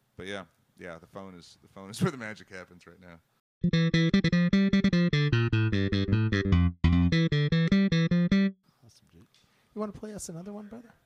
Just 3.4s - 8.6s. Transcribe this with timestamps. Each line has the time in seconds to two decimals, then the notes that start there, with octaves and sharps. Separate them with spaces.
3.64 F3
3.73 E3
3.94 E3
4.14 G3
4.24 E3
4.32 F3
4.53 G3
4.73 G3
4.84 G3
4.93 F3
5.13 D3
5.32 A#2
5.53 A2
5.72 G2
5.92 G2
6.08 G2
6.12 A2
6.32 G2
6.45 G2
6.52 F2
6.84 E2
6.92 F2
7.12 E3
7.32 D3
7.52 E3
7.72 G3
7.92 E3
8.11 F3
8.32 G3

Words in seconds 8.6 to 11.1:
Awesome, dude. You want to play us another one, brother?